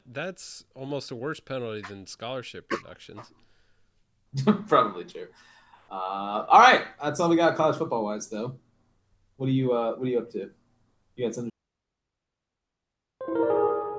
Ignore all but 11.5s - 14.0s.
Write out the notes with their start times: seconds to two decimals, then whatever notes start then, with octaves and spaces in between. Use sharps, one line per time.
13.21 C5
13.28 E4
13.35 A#4
13.43 D5
13.50 G#4